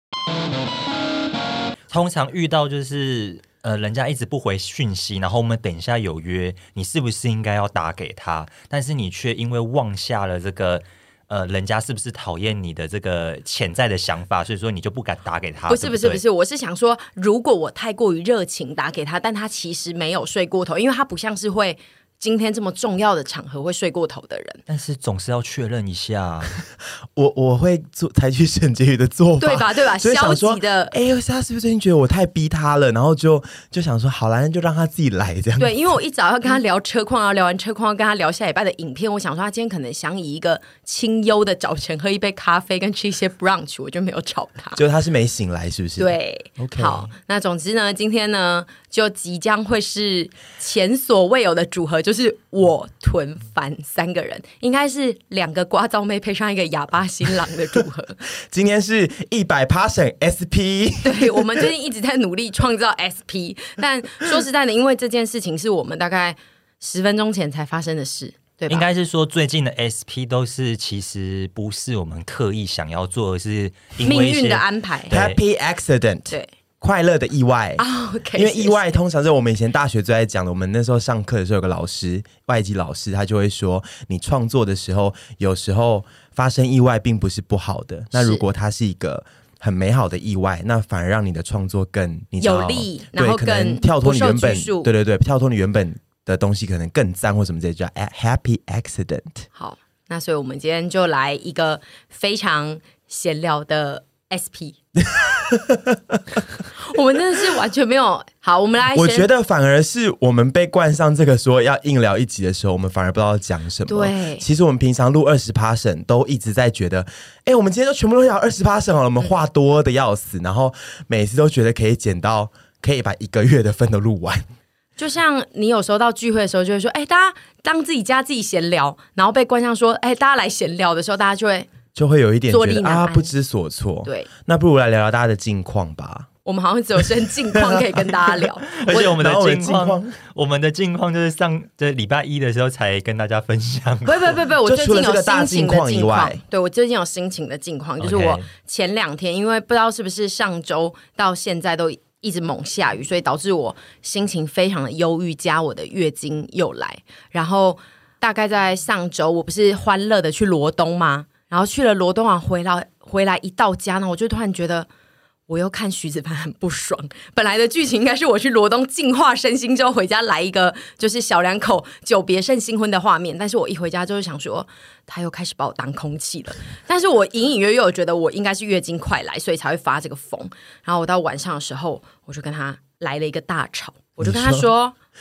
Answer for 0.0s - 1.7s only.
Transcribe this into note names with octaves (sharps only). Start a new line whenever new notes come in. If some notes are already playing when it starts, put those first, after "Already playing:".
C6
D3 E3
C3
D#2 B5
C#4 D#4
A#3 C#4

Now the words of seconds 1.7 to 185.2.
通常遇到就是呃，人家一直不回讯息，然后我们等一下有约，你是不是应该要打给他？但是你却因为忘下了这个呃，人家是不是讨厌你的这个潜在的想法，所以说你就不敢打给他。不是不是不是，我是想说，如果我太过于热情打给他，但他其实没有睡过头，因为他不像是会。今天这么重要的场合会睡过头的人，但是总是要确认一下。我我会做采取沈婕妤的做法，对吧？对吧？消极的，哎呦，他是不是最近觉得我太逼他了？然后就就想说，好啦，就让他自己来这样。对，因为我一早要跟他聊车况，然后聊完车况要跟他聊下礼拜的影片。我想说，他今天可能想以一个清幽的早晨喝一杯咖啡，跟吃一些 brunch，我就没有吵他。就他是没醒来，是不是？对，OK。好，那总之呢，今天呢，就即将会是前所未有的组合，就是。我屯凡三个人，应该是两个瓜噪妹配上一个哑巴新郎的组合。今天是一百 passion SP，对，我们最近一直在努力创造 SP，但说实在的，因为这件事情是我们大概 十分钟前才发生的事，对吧？应该是说最近的 SP 都是其实不是我们刻意想要做的，是因为命运的安排，Happy Accident，对。快乐的意外啊，oh, 因为意外通常是我们以前大学最爱讲的。我们那时候上课的时候，有个老师，外籍老师，他就会说，你创作的时候，有时候发生意外并不是不好的。那如果它是一个 很美好的意外，那反而让你的创作更你有力，对，然后更跳脱你原本，对对对，跳脱你原本的东西，可能更赞或什么这叫 happy accident。好。那所以我们今天就来一个非常闲聊的 SP。我们真的是完全没有好，我们来。我觉得反而是我们被冠上这个说要硬聊一集的时候，我们反而不知道讲什么。对，其实我们平常录二十 passion 都一直在觉得，哎、欸，我们今天都全部都聊二十 passion 好了，我们话多的要死，然后 每次都觉得可以剪到，可以把一个月的份都录完。就像你有时候到聚会的时候，就会说，哎、欸，大家当自己家自己闲聊，然后被冠上说，哎、欸，大家来闲聊的时候，大家就会。就会有一点觉得啊，不知所措。对，那不如来聊聊大家的近况吧。我们好像只有剩近况可以跟大家聊，而且我们的近况，我们的近况就是上这礼拜一的时候才跟大家分享。不不不不，我最近有心情的近况。对，我最近有心情的近况，就是我前两天因为不知道是不是上周到现在都一直猛下雨，所以导致我心情非常的忧郁，加我的月经又来。然后大概在上周，我不是欢乐的去罗东吗？然后去了罗东啊，回来回来一到家呢，我就突然觉得我又看徐子凡很不爽。本来的剧情应该是我去罗东净化身心之后回家来一个就是小两口久别胜新婚的画面，但是我一回家就是想说他又开始把我当空气了。但是我隐隐约约我觉得我应该是月经快来，所以才会发这个疯。然后我到晚上的时候，我就跟他来了一个大吵，我就跟他说。